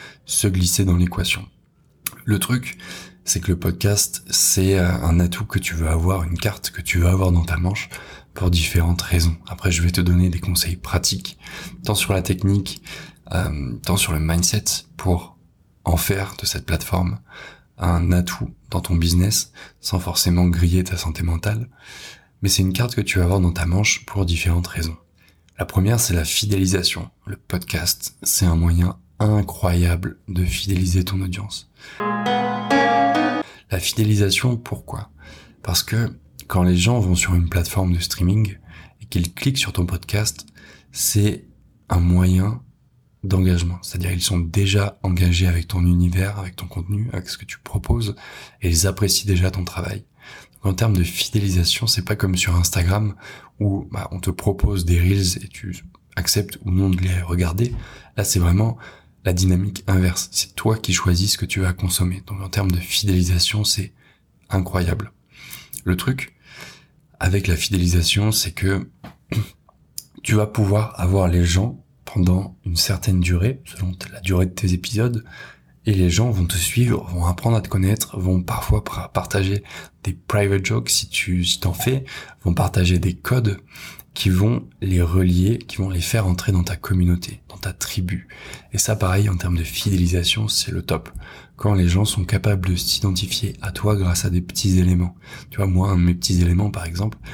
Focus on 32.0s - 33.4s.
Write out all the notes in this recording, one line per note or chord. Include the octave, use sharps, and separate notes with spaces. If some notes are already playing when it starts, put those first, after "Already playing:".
Already playing: A#2 G#3
B3
A#3 C#4
B3 D#4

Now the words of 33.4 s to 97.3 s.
La fidélisation, pourquoi? Parce que quand les gens vont sur une plateforme de streaming et qu'ils cliquent sur ton podcast, c'est un moyen d'engagement. C'est-à-dire ils sont déjà engagés avec ton univers, avec ton contenu, avec ce que tu proposes, et ils apprécient déjà ton travail. Donc, en termes de fidélisation, c'est pas comme sur Instagram où bah, on te propose des reels et tu acceptes ou non de les regarder. Là, c'est vraiment la dynamique inverse. C'est toi qui choisis ce que tu vas consommer. Donc en termes de fidélisation, c'est incroyable. Le truc avec la fidélisation, c'est que tu vas pouvoir avoir les gens pendant une certaine durée, selon la durée de tes épisodes, et les gens vont te suivre, vont apprendre à te connaître, vont parfois partager des private jokes si tu si t'en fais, vont partager des codes qui vont les relier, qui vont les faire entrer dans ta communauté, dans ta tribu. Et ça, pareil, en termes de fidélisation, c'est le top. Quand les gens sont capables de s'identifier à toi grâce à des petits éléments. Tu vois, moi, un de mes petits éléments, par exemple,